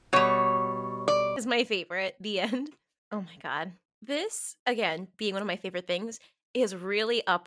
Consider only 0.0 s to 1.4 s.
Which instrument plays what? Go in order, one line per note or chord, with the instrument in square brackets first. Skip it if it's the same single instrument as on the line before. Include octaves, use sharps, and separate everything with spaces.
[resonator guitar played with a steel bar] B2 G3 C#5
D5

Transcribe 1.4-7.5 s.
is my favorite. The end. Oh my god. This again being one of my favorite things is really up